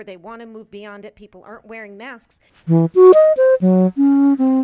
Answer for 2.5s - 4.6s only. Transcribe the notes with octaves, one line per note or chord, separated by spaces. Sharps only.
E3
F#4
D#5
C5
F#3
C#4
C4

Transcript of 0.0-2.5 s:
They want to move beyond it. People aren't wearing masks.